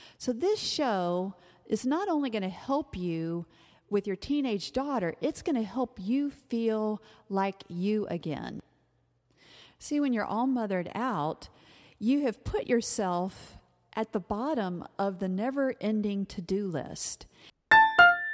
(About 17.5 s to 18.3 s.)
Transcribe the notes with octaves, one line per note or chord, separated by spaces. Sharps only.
A5 A6
F5 F6